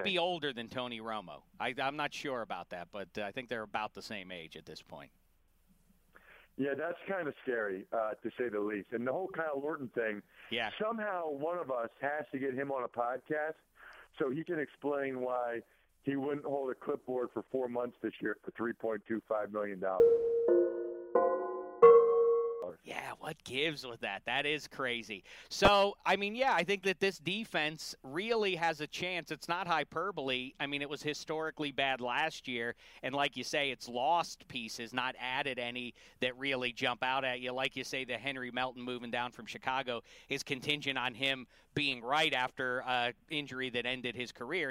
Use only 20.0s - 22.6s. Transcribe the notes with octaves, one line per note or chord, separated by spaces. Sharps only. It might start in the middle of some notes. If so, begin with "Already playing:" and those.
Already playing: A#4
F4 C5 D#5
D#4 F#4 C5 F5 G#5
A#4 C#5 F#5 C#6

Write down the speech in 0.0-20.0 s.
be older than Tony Romo. I, I'm not sure about that, but uh, I think they're about the same age at this point. Yeah, that's kind of scary, uh, to say the least. And the whole Kyle Orton thing, Yeah. somehow one of us has to get him on a podcast so he can explain why he wouldn't hold a clipboard for four months this year for $3.25 million.